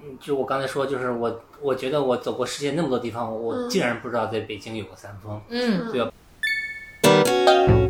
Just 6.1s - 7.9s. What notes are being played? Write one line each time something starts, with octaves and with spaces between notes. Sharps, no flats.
A6 C#7
D#3 G3 B3
C#4 F#4
D#5 F5 G5
C2 F2 A2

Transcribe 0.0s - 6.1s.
就我刚才说，就是我我觉得我走过世界那么多地方，我嗯竟然不知道在北京有个三峰，嗯对吧？